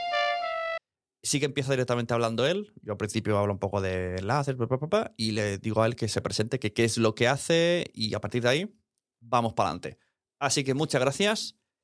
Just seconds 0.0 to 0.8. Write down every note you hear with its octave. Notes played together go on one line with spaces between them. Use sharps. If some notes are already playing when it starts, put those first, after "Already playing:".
Already playing: F5
D5
E5